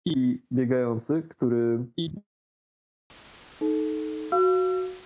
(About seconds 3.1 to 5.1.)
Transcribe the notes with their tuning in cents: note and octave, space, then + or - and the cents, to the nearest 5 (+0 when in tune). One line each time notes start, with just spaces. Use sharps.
D#4 +0 A4 -15
F#4 +0 F5 +0 E6 +45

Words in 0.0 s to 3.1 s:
biegający, który i